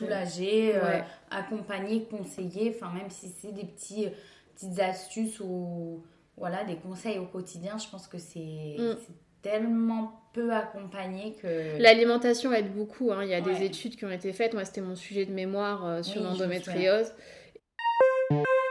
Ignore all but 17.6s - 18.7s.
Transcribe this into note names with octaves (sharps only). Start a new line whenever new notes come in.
A#5
C5
D3
C5